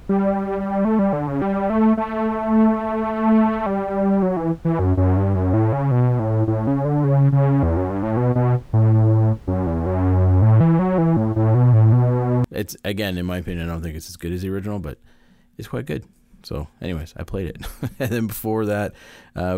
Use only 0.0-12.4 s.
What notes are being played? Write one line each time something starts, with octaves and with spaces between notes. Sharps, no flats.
G3
A3
G3
D3
C#3
G3
A3
A3
G3
F#3
E3
E3
F#2
F#2
G2
F#2
A2
C#3
B2
A2
A2
C#3
D3
C#3
C#3
E2
F#2
G2
A2
B2
B2
A2
F#2
E2
F#2
A2
E3
F#3
E3
A2
A2
B2
A2
B2